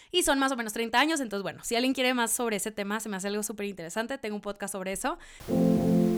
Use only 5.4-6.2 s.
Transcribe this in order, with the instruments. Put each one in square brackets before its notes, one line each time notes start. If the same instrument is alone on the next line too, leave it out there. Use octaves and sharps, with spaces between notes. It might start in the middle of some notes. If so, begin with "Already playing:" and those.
[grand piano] F3 A3 C4 F4
F3 A3 C4 F4